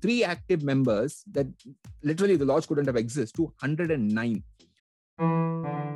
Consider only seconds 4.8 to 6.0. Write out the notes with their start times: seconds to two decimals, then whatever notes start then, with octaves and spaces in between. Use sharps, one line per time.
5.19 E3
5.64 D3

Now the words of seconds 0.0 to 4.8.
three active members that literally the lodge couldn't have existed to 109